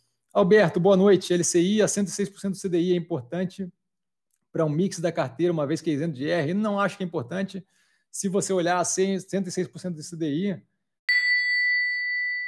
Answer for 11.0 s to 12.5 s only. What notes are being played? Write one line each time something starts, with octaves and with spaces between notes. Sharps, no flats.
B6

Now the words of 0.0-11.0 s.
Alberto, boa noite. LCI a 106% do CDI é importante para um mix da carteira, uma vez que é isento de R? Não acho que é importante. Se você olhar a 106% do CDI,